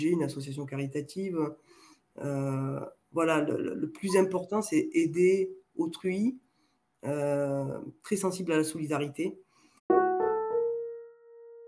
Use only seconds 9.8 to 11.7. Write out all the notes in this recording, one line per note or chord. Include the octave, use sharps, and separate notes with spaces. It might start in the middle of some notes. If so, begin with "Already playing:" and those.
F#4
A4
A#4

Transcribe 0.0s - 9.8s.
une association caritative. Euh, voilà, le, le, plus important, c'est aider autrui euh, très sensible à la solidarité.